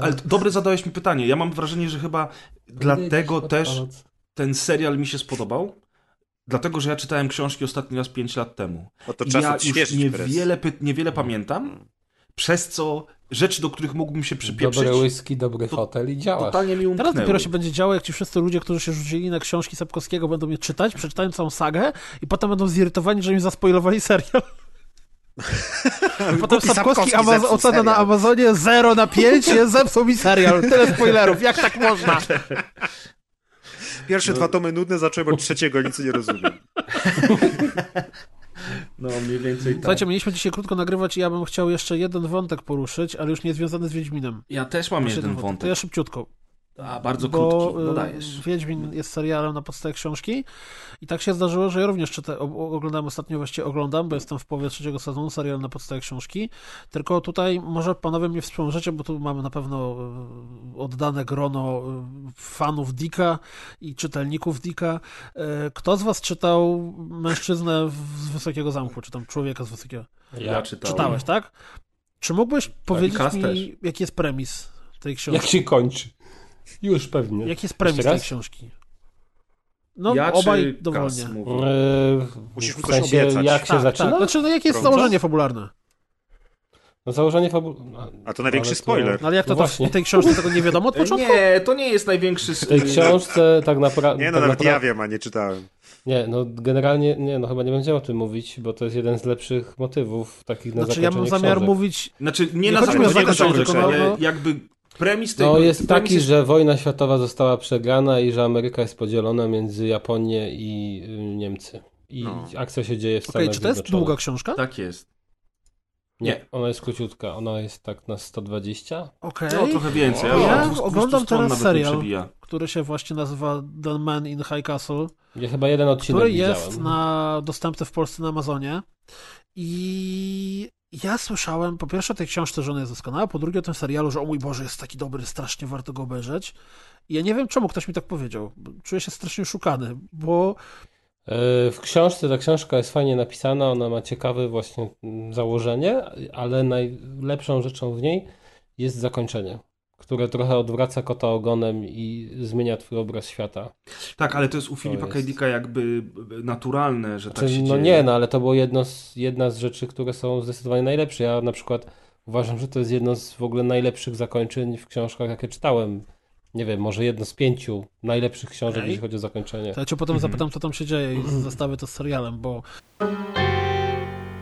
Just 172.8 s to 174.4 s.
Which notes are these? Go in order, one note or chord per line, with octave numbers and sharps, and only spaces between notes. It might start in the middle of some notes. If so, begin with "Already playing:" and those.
G3 G#3 D#6 F#6
F#1 F#2 C#3 F#4 G4 C5 A6